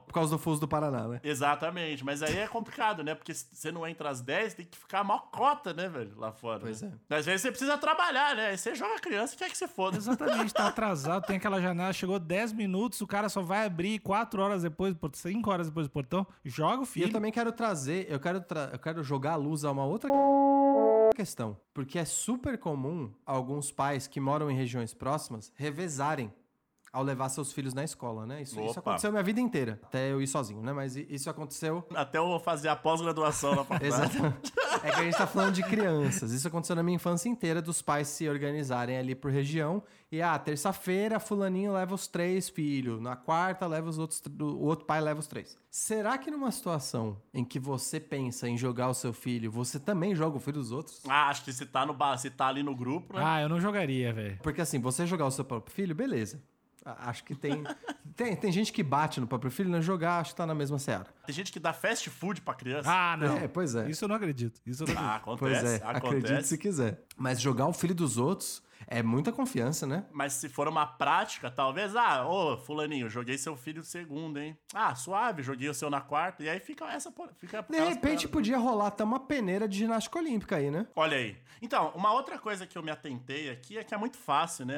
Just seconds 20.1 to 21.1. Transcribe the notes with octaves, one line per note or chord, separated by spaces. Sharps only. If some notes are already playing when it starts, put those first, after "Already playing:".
Already playing: C#4
A3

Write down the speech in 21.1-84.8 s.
questão. Porque é super comum alguns pais que moram em regiões próximas revezarem ao levar seus filhos na escola, né? Isso, isso aconteceu a minha vida inteira, até eu ir sozinho, né? Mas isso aconteceu. Até eu fazer a pós-graduação na faculdade. Exatamente. É que a gente tá falando de crianças. Isso aconteceu na minha infância inteira, dos pais se organizarem ali por região. E, ah, terça-feira, fulaninho leva os três filhos. Na quarta, leva os outros. tr- O outro pai leva os três. Será que numa situação em que você pensa em jogar o seu filho, você também joga o filho dos outros? Ah, acho que se tá, no, se tá ali no grupo, né? Ah, eu não jogaria, velho. Porque assim, você jogar o seu próprio filho, beleza. Acho que tem, tem. Tem gente que bate no próprio filho, né? Jogar, acho que tá na mesma seara. Tem gente que dá fast food pra criança. Ah, não. É, pois é. Isso eu não acredito. Isso eu não Ah, acredito. Pois acontece, é, acredite acontece. se quiser. Mas jogar o filho dos outros é muita confiança, né? Mas se for uma prática, talvez, ah, ô, fulaninho, joguei seu filho segundo, hein? Ah, suave, joguei o seu na quarta. E aí fica essa. Fica De repente podia rolar até uma peneira de ginástica olímpica aí, né? Olha aí. Então, uma outra coisa que eu me atentei aqui é que é muito fácil, né?